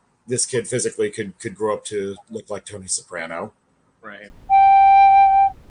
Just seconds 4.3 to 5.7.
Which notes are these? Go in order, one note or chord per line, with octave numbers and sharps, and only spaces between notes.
G5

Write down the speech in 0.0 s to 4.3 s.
this kid physically could could grow up to look like Tony Soprano. Right.